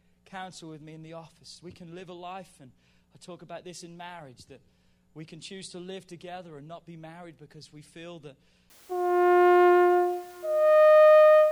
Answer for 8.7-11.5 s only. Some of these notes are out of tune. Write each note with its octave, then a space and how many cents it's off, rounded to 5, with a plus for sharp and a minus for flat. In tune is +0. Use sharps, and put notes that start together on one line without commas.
F4 +30
D#5 -20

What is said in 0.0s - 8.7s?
counsel with me in the office. We can live a life, and I talk about this in marriage, that we can choose to live together and not be married because we feel that